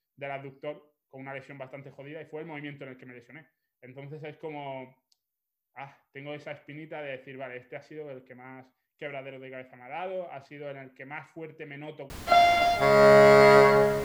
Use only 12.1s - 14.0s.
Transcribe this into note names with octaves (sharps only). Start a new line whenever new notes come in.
F5
C#3 G#3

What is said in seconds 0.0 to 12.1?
del abductor con una lesión bastante jodida y fue el movimiento en el que me lesioné. Entonces es como, ah, tengo esa espinita de decir, vale, este ha sido el que más quebradero de cabeza me ha dado, ha sido en el que más fuerte me noto